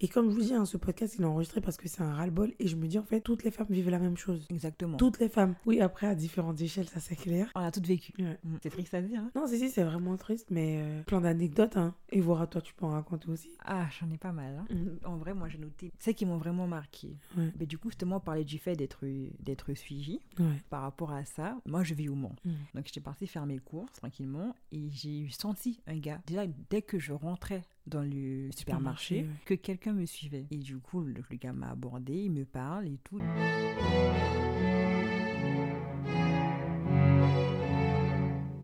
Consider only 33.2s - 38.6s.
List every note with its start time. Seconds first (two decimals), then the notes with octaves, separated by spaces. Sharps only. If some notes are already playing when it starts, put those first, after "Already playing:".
Already playing: A2 E3
33.38 A4
33.77 E2 B2 F#3 B4
34.15 A4
34.53 A2 F#3 A4
35.29 E2 C#3 F#3
36.05 E2 C#3 E3 G#4
36.81 F#2 C#3 F#3
37.19 B4
37.57 E2 C#3 F#3 A4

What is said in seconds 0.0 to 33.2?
Et comme je vous dis, hein, ce podcast il est enregistré parce que c'est un ras-le-bol et je me dis en fait toutes les femmes vivent la même chose. Exactement. Toutes les femmes. Oui après à différentes échelles ça c'est clair. On a toutes vécu. Ouais. Mm. C'est triste à dire. hein. Non, si, si, c'est vraiment triste, mais euh, plein d'anecdotes, hein. Et voir à toi, tu peux en raconter aussi. Ah, j'en ai pas mal. hein. Mm. En vrai, moi, j'ai noté celles qui m'ont vraiment marqué. Ouais. Mais du coup, justement, parler du fait d'être d'être suivi. Ouais. Par rapport à ça, moi, je vis au Mans. Mm. Donc, j'étais partie faire mes courses tranquillement et j'ai senti un gars. Déjà, dès que je rentrais dans le supermarché, Supermarché, ouais. que quelqu'un me suivait. Et du coup, le, le gars m'a abordé, il me parle et tout.